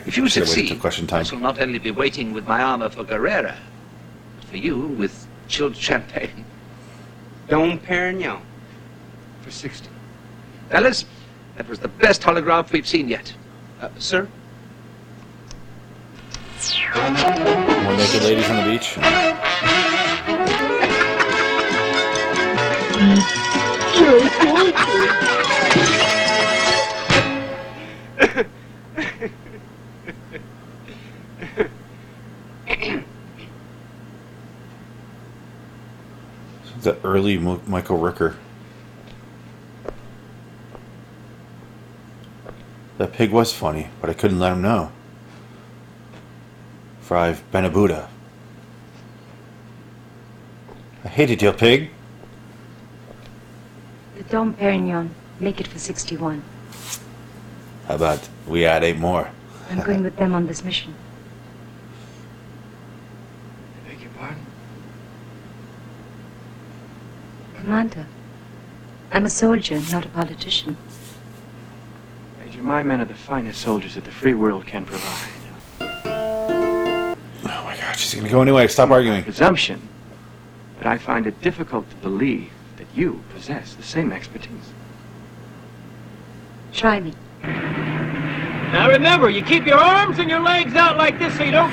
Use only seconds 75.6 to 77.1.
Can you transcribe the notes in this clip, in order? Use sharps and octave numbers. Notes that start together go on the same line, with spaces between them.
F5
A3
F4
A4
F5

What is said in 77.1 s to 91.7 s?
Oh my god, she's gonna go anyway. Stop arguing. Presumption, but I find it difficult to believe that you possess the same expertise. Try me. Now remember, you keep your arms and your legs out like this so you don't